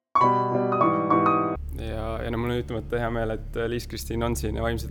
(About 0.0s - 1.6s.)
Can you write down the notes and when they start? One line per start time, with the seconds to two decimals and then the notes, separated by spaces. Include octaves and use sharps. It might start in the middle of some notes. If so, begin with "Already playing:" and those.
0.15 C#6
0.21 B2 G3 B5
0.51 B2 G3
0.72 D#6
0.81 G#2 E3 G3 C#6
1.10 G#2 E3 G3 C#6
1.26 D#6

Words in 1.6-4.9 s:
ja, ja no mul on ütlemata hea meel, et äh, Liis-Kristiin on siin ja vaimse